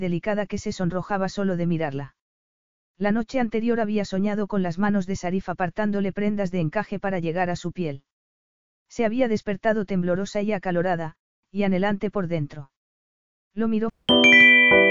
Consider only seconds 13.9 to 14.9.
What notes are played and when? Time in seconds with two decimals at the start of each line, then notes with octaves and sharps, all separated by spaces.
14.09 B3 E4 G4 B4 D5 G7
14.24 D7
14.32 B6
14.40 D7
14.71 G3 E4 B4 D5